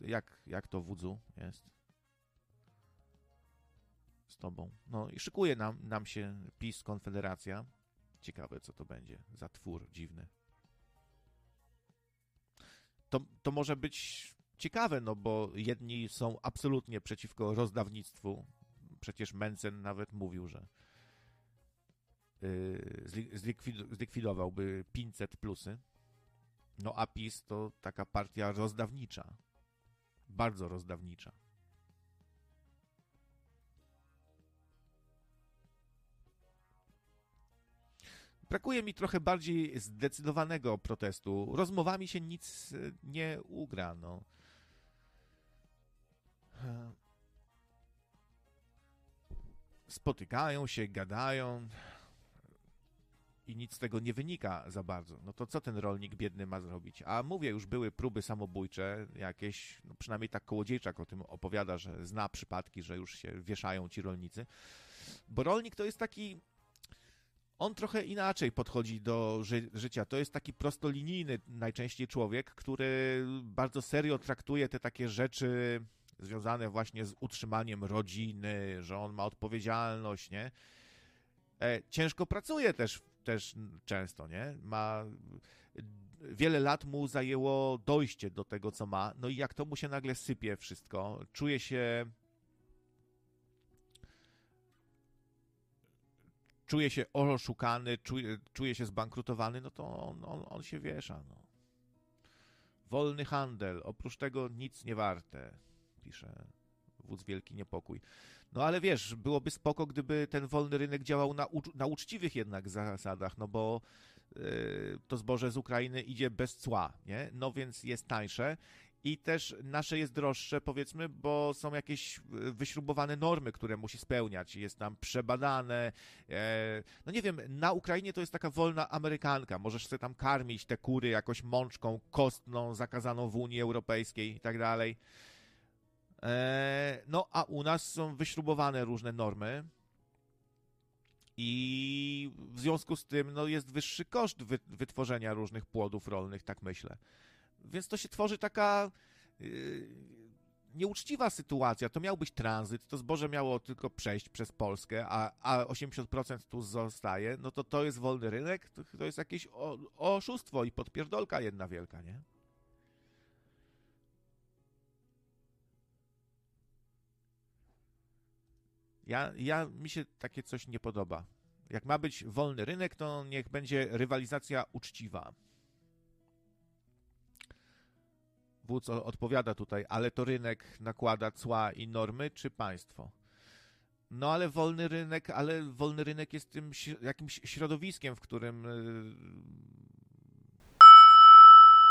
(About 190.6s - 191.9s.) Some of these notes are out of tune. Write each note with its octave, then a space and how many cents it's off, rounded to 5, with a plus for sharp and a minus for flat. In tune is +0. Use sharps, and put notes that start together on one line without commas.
E6 -5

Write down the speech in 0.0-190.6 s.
Jak, jak to wódzu jest? Z tobą. No i szykuje nam, nam się PiS, Konfederacja. Ciekawe, co to będzie za twór dziwny to, to może być ciekawe, no bo jedni są absolutnie przeciwko rozdawnictwu. Przecież Mencen nawet mówił, że yy, zlikwidowałby 500 plusy. No a PiS to taka partia rozdawnicza. Bardzo rozdawnicza. Brakuje mi trochę bardziej zdecydowanego protestu. Rozmowami się nic e, nie ugra, no. Spotykają się, gadają i nic z tego nie wynika za bardzo. No to co ten rolnik biedny ma zrobić? A mówię, już były próby samobójcze, jakieś, no przynajmniej tak Kołodziejczak o tym opowiada, że zna przypadki, że już się wieszają ci rolnicy. Bo rolnik to jest taki on trochę inaczej podchodzi do ży życia. To jest taki prostolinijny najczęściej człowiek, który bardzo serio traktuje te takie rzeczy związane właśnie z utrzymaniem rodziny, że on ma odpowiedzialność, nie? E, ciężko pracuje też, też często, nie? Ma wiele lat mu zajęło dojście do tego, co ma. No i jak to mu się nagle sypie wszystko, czuje się czuje się oszukany, czuje, czuje się zbankrutowany, no to on, on, on się wiesza. No. Wolny handel, oprócz tego nic nie warte, pisze wódz Wielki Niepokój. No ale wiesz, byłoby spoko, gdyby ten wolny rynek działał na, na uczciwych jednak zasadach, no bo yy, to zboże z Ukrainy idzie bez cła, nie? No więc jest tańsze i też nasze jest droższe, powiedzmy, bo są jakieś wyśrubowane normy, które musi spełniać. Jest tam przebadane. E, no nie wiem, na Ukrainie to jest taka wolna Amerykanka. Możesz sobie tam karmić te kury jakoś mączką kostną, zakazaną w Unii Europejskiej i tak dalej. E, no, a u nas są wyśrubowane różne normy. I w związku z tym no, jest wyższy koszt wytworzenia różnych płodów rolnych, tak myślę. Więc to się tworzy taka yy, nieuczciwa sytuacja. To miał być tranzyt, to zboże miało tylko przejść przez Polskę, a, a 80% tu zostaje. No to to jest wolny rynek, to, to jest jakieś o, oszustwo i podpierdolka jedna wielka, nie? Ja, ja, mi się takie coś nie podoba. Jak ma być wolny rynek, to niech będzie rywalizacja uczciwa. Wódz odpowiada tutaj, ale to rynek nakłada cła i normy, czy państwo? No ale wolny rynek, ale wolny rynek jest tym jakimś środowiskiem, w którym y,